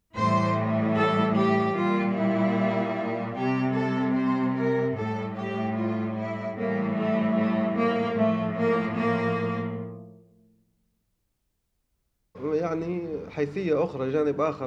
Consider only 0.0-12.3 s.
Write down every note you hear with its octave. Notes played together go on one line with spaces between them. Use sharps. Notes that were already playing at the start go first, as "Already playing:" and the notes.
A2 E3 G3 C5
A4
G4
A#2 G3 F4
E4
C3 G3 G4
A4
C5
A#4
A2 G3 A4
G4
F4
E4
A2 E3 G3 A#3
A3
A3
A#3
A2 F3 A3
A#3
A#3